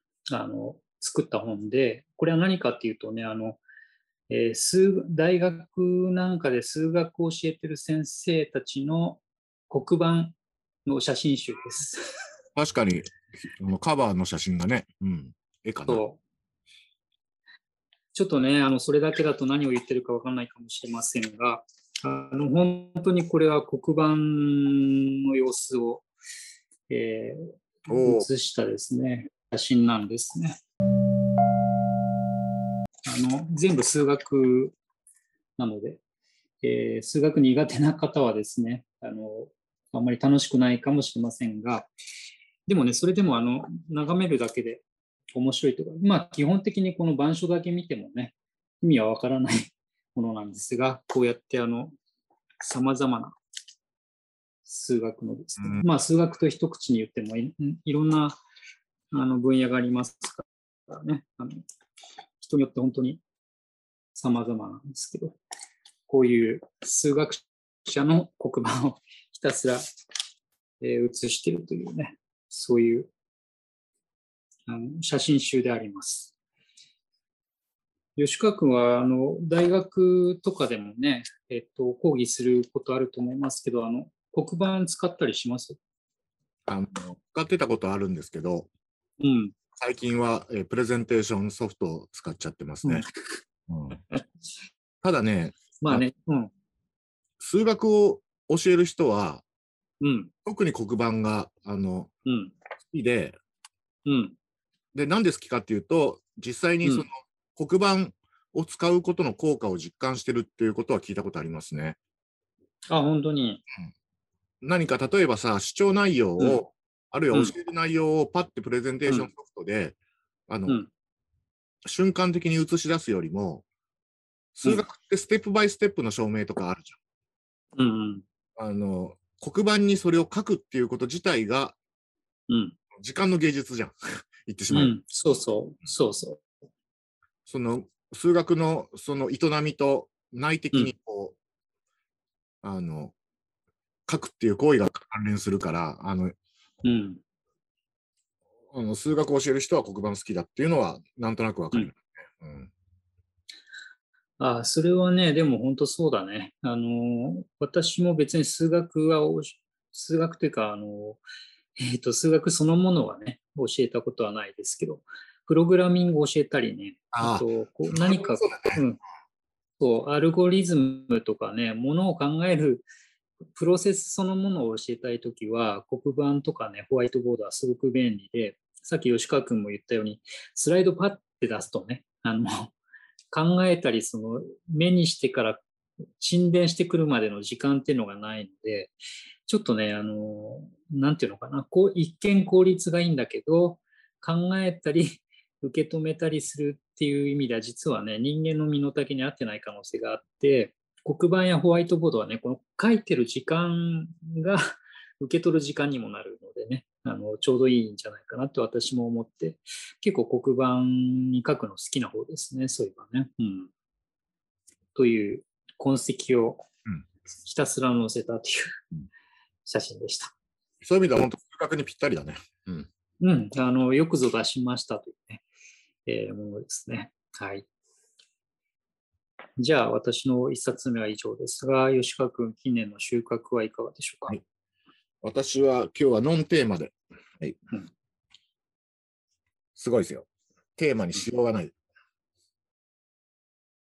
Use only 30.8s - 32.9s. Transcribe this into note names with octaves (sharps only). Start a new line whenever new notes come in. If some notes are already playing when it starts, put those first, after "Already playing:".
Already playing: B2 G3 D5
F5